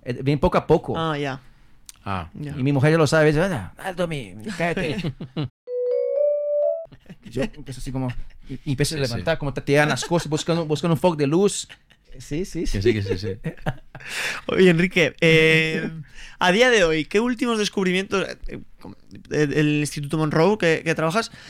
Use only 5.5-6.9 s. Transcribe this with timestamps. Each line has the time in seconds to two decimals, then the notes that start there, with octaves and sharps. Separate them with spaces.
5.67 B4
5.86 B4
5.91 C#5
6.16 D5
6.62 E5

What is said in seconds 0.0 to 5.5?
Eh, Viene poco a poco. Ah, ya. Ah, ya. Y mi mujer ya lo sabe, dice, "Anda, ah, Tommy, cállate.